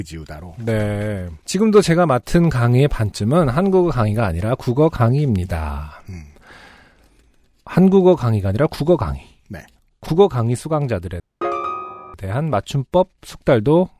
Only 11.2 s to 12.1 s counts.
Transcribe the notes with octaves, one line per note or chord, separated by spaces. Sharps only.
F4 G#4 C#5 F5 D#6
D6
D#6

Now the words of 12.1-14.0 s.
대한 맞춤법 숙달도